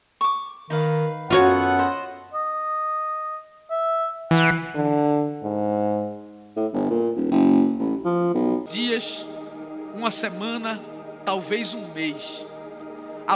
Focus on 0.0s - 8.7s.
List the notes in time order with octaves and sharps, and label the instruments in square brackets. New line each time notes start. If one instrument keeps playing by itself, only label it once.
[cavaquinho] C#6 D6
[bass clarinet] D#3 [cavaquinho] D#4 B4 F5
[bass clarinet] F#2 [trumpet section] B3 A4 F#5 [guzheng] F4 F#4 C#5
[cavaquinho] C5 D#5
[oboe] D#5
E5
[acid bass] E3 [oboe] F#5
[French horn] D3
G#2
[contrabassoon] A2
G1
A#2
D#1
F#1
A1
F3
B1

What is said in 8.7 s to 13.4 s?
dias, uma semana, talvez um mês. A